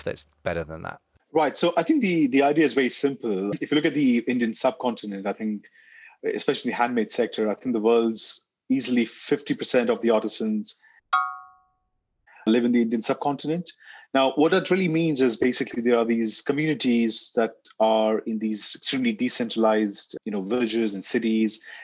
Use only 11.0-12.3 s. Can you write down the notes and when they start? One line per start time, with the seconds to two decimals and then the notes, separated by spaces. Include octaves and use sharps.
11.13 F#5 C#6 D#6 F6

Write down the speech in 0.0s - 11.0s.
that's better than that? Right. So I think the the idea is very simple. If you look at the Indian subcontinent, I think, especially the handmade sector, I think the world's easily 50% of the artisans